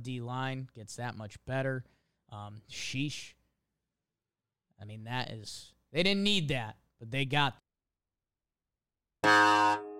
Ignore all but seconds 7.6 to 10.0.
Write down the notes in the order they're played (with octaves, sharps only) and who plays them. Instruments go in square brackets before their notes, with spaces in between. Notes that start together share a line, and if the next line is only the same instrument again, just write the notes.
[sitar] G#2